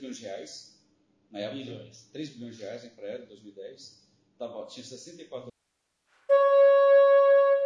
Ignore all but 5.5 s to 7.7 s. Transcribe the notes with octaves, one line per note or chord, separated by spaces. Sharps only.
C#5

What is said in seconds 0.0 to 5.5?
bilhões de reais, na época, bilhões. 3 bilhões de reais em Infraero em 2010, tava, tinha 64